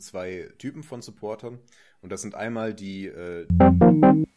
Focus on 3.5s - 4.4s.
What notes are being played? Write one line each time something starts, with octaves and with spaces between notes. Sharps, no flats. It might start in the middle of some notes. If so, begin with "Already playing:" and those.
Already playing: F2
G3 C4
D#3 F3 A#3
G3 C4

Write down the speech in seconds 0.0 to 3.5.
zwei Typen von Supportern. Und das sind einmal die äh,